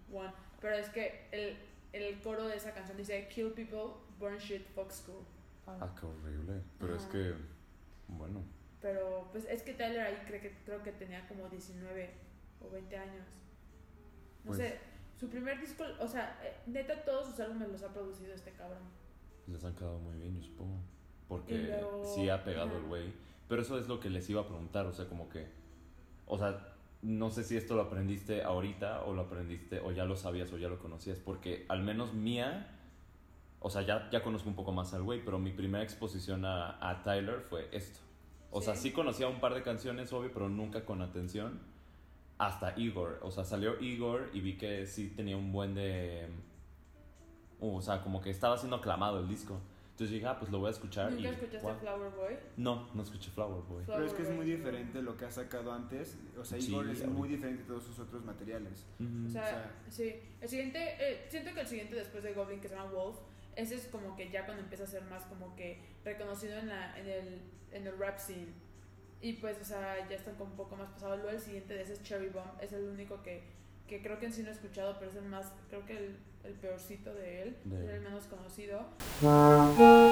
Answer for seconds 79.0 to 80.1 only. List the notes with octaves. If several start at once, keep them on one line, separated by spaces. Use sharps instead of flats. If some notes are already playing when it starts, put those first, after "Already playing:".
D3
A#3 A#4 G#5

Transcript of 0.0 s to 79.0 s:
1. Pero es que el, el coro de esa canción dice Kill people, burn shit, fuck school. Ah, qué horrible. Pero es Ajá. que, bueno, Pero pues es que Tyler ahí creo que, creo que tenía como 19 o 20 años. No Pues- sé, su primer disco, o sea, eh, neta todos sus álbumes los ha producido este cabrón. les han quedado muy bien, yo supongo. Porque luego- sí ha pegado Ajá. el güey. Pero eso es lo que les iba a preguntar, o sea, como que... O sea, no sé si esto lo aprendiste ahorita o lo aprendiste o ya lo sabías o ya lo conocías. Porque al menos mía... O sea, ya, ya conozco un poco más al güey, pero mi primera exposición a, a Tyler fue esto. O sea, Sí. sí conocía un par de canciones, obvio, pero nunca con atención. Hasta Igor. O sea, salió Igor y vi que sí tenía un buen de... Uh, o sea, como que estaba siendo aclamado el disco. Entonces dije, ah, pues lo voy a escuchar. ¿Nunca y, escuchaste wow. Flower Boy? No, no escuché Flower Boy. Flower Pero es que es Boy, muy no. diferente lo que ha sacado antes. O sea, Sí, Igor es muy diferente de todos sus otros materiales. Ujú. O sea, O sea- sí. El siguiente, eh, siento que el siguiente después de Goblin, que se llama Wolf, ese es como que ya cuando empieza a ser más como que reconocido en, la, en, el, en el rap scene. Y pues, o sea, ya están como un poco más pasados. Luego el siguiente de ese es Cherry Bomb, es el único que, que creo que en sí no he escuchado, pero es el más, creo que el, el peorcito de él, De es el menos conocido.